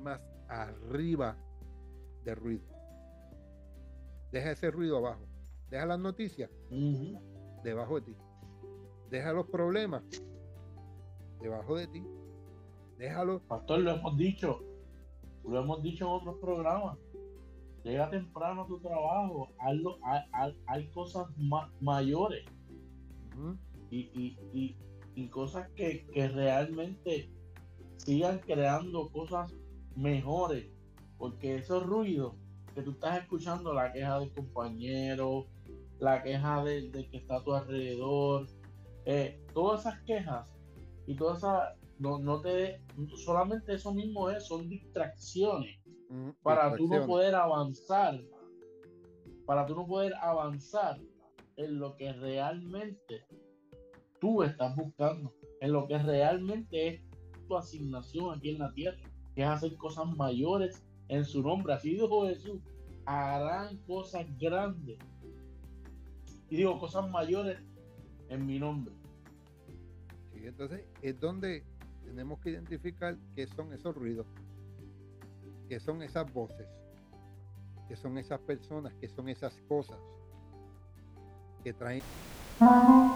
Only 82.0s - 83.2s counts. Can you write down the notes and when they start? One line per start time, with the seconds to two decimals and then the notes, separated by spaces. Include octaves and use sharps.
82.61 A#3
82.66 B3
82.86 C4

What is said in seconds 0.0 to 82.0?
más arriba del ruido. Deja ese ruido abajo. Deja las noticias debajo de ti. Deja los problemas debajo de ti. Déjalo. Pastor, lo hemos dicho. Lo hemos dicho en otros programas. Llega temprano a tu trabajo. hay, cosas mayores. y, cosas que, que realmente sigan creando cosas mejores. Porque esos ruidos que tú estás escuchando, la queja del compañero, la queja del de que está a tu alrededor, eh, todas esas quejas y todas esas, no, no te, solamente eso mismo es, son distracciones para tú no poder avanzar, para tú no poder avanzar en lo que realmente tú estás buscando, en lo que realmente es tu asignación aquí en la tierra, que es hacer cosas mayores en su nombre. Así dijo Jesús, harán cosas grandes y digo cosas mayores en mi nombre. Sí, entonces es donde tenemos que identificar qué son esos ruidos, qué son esas voces, qué son esas personas, qué son esas cosas que traen